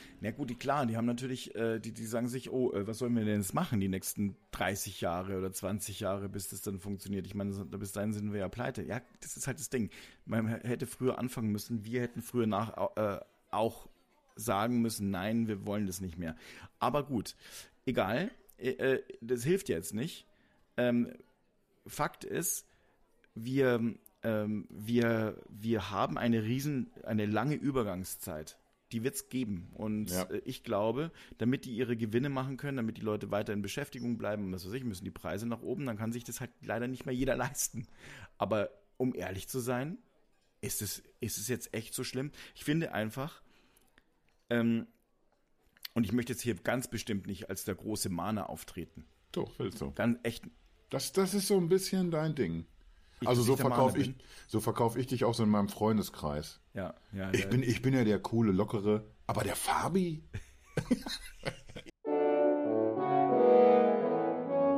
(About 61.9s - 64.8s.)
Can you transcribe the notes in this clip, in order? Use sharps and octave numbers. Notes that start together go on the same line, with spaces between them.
F2 D4 F#4 A4
A2
C#3 F#4
E3 G#3 A#3 B3
A2 E3 B3
F#2 C#4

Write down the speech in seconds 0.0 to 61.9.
Na gut, die klar, die haben natürlich, äh, die, die sagen sich, oh, äh, was sollen wir denn jetzt machen, die nächsten 30 Jahre oder 20 Jahre, bis das dann funktioniert. Ich meine, bis dahin sind wir ja pleite. Ja, das ist halt das Ding. Man hätte früher anfangen müssen, wir hätten früher nach äh, auch sagen müssen, nein, wir wollen das nicht mehr. Aber gut, egal, äh, äh das hilft jetzt nicht. Ähm, Fakt ist, wir ähm, wir, wir haben eine riesen, eine lange Übergangszeit. Die wird's geben. Und ja. Äh, ich glaube, damit die ihre Gewinne machen können, damit die Leute weiter in Beschäftigung bleiben, was weiß ich, müssen die Preise nach oben, dann kann sich das halt leider nicht mehr jeder leisten. Aber um ehrlich zu sein, ist es, ist es jetzt echt so schlimm? Ich finde einfach, ähm, und ich möchte jetzt hier ganz bestimmt nicht als der große Mahner auftreten. Doch, willst du. Ganz echt. Das, das ist so ein bisschen dein Ding. Ich, also so verkaufe ich, so verkaufe ich dich auch so in meinem Freundeskreis. Ja, ja. Ich bin, ich bin ja der coole, lockere, aber der Fabi.